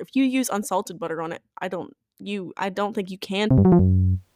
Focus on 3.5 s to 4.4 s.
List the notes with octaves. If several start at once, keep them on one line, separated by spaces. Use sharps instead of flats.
C3
G2
F#3
F3
F#2